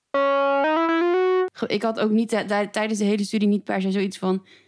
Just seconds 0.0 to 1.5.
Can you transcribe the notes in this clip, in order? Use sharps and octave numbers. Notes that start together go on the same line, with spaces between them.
C#4
D#4
E4
E4
F4
F#4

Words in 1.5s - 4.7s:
Ik had ook niet tijdens de hele studie niet per se zoiets van: